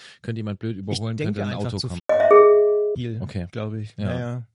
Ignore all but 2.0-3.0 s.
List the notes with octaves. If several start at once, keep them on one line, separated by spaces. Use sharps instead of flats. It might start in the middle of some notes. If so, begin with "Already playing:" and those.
D#5
E5
G#4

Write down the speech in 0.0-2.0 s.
könnte jemand blöd überholen, ich denke könnte ein einfach Auto zu kommen.